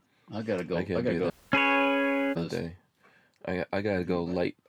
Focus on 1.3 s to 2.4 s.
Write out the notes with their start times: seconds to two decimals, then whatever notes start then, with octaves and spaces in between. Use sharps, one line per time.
1.53 C#4 G#4 B4 C#5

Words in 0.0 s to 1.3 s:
I gotta go. I I, can't gotta do go.